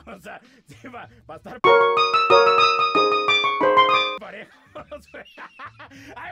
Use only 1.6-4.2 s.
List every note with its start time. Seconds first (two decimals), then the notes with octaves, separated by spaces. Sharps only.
1.64 F#4 A#4 C#5 C#6
1.81 C#6
1.97 D#6
2.14 E6
2.30 F#4 A#4 C#5 D#6
2.46 E6
2.58 D#6
2.62 E6
2.79 D#6
2.95 D#4 G#4 C5 D#6
3.12 D#6
3.28 D6
3.44 C#6
3.61 D#4 G#4 C5 B5
3.77 C6
3.89 D#6
3.94 D6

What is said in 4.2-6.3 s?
parejo. ¡Ay,